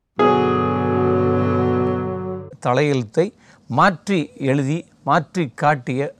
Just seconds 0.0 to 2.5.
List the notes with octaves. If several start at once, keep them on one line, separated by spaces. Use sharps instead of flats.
G2 B2 D3 F#3 G#4